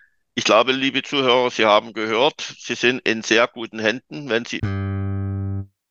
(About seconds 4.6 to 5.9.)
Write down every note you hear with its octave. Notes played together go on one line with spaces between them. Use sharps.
G2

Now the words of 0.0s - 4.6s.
Ich glaube, liebe Zuhörer, Sie haben gehört, Sie sind in sehr guten Händen, wenn Sie